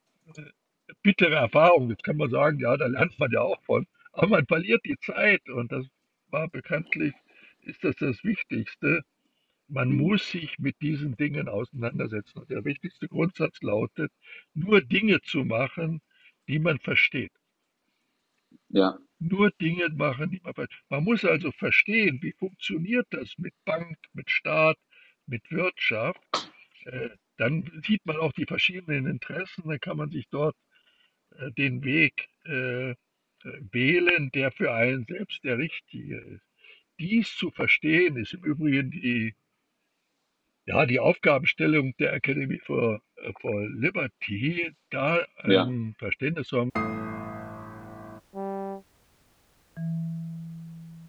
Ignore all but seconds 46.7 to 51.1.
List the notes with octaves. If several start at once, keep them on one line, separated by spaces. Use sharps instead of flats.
G1 A2 E3 A3 D#6 C7
G3
E3